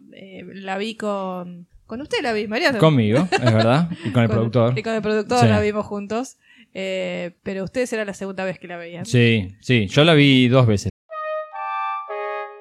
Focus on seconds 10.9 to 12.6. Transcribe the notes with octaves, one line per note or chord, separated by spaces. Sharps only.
D#5
G5 A5 D6
G#4 C#5 D#5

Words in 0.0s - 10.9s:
eh, la vi con. Con usted la vi, Mariano. Conmigo, es verdad. Y con el productor. Y con el productor Sí. la vimos juntos. Eh, pero ustedes era la segunda vez que la veían. Sí, sí. Yo la vi dos veces